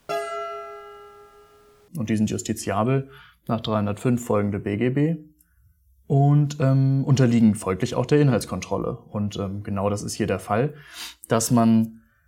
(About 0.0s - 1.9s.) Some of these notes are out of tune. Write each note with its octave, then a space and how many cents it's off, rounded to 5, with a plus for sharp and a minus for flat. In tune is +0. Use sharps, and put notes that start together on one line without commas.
G#4 -20 E5 +35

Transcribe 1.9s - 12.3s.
Und die sind justiziabel nach 305 folgende BGB und ähm, unterliegen folglich auch der Inhaltskontrolle. Und ähm, genau das ist hier der Fall, dass man,